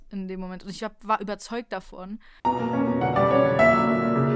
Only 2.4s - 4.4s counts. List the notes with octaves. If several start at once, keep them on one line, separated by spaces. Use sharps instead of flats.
B2 A#5
A#3
C#4
B2
D3 F#5
G3 D5
C#4 C#5
D3
A#2 E5
F#3
A#3
A#2
C#3